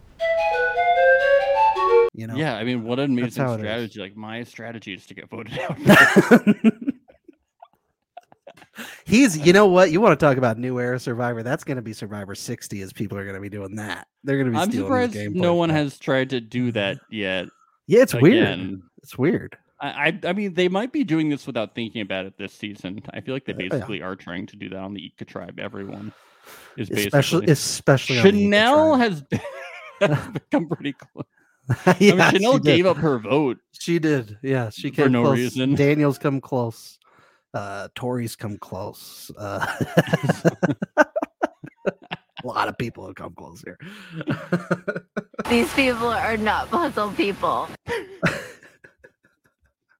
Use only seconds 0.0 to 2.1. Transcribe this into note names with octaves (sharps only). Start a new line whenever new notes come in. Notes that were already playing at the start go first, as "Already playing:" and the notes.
E5
G#5
B4
F5
C5
C#5
G5
A5
F#4
A#4